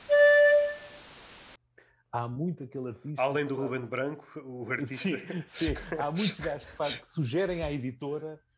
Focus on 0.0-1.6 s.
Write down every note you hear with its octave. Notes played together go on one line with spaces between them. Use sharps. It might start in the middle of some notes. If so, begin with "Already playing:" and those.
D5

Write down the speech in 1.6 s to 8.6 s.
Há muito aquele artista. Além do Ruben Branco, o artista. Sim, sim. há muitos gajos que, faz, que sugerem à editora